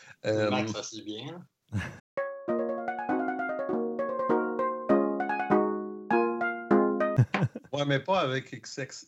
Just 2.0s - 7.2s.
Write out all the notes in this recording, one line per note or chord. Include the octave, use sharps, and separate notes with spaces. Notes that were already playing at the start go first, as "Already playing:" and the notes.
C#5
A#3 F4 D#5
C#5
C#5
F5
F#5
G#5
C4 D#4 F#4 F#5
F5
F#5
F5
D#5
C#5
A#3 D#4 F#4
C#5
C5
C5
A#3 D#4 F#4 A#4
C5
G#3 C#4 F4 D#5
F#5
G#5
F#5
G#3 D#4 F#4
A#3 F4 G#5
F5
G#3 C4 F4
D#5